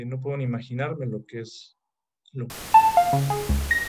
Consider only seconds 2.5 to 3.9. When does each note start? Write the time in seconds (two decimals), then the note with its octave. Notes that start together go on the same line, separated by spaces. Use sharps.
2.74 A5
2.97 F5
3.13 C#3
3.30 G#4
3.49 C#2
3.71 A#6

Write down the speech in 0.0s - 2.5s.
no puedo ni imaginarme lo que es lo